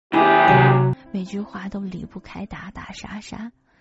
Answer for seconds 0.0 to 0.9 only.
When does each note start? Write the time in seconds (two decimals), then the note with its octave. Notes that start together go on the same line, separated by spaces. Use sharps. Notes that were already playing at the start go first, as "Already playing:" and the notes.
0.13 D#2 E4 G4 G#4
0.48 C3 F#3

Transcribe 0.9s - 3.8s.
每句话都离不开打打杀杀。